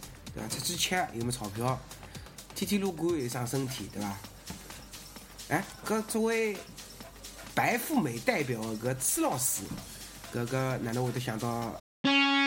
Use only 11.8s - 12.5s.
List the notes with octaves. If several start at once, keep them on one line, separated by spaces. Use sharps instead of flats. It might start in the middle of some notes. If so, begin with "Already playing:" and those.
C#4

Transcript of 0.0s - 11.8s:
伐？出去吃又没钞票，天天撸管又伤身体，对伐？哎，搿作为白富美代表搿朱老师，搿个哪能会得想到